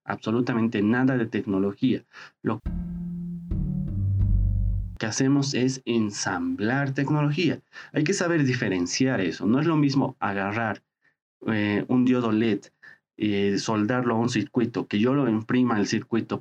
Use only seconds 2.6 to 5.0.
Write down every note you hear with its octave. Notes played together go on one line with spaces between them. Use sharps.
F3
D3 F#3
G2
G1 F2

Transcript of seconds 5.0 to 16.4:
que hacemos es ensamblar tecnología. Hay que saber diferenciar eso. No es lo mismo agarrar eh, un diodo LED, eh, soldarlo a un circuito, que yo lo imprima al circuito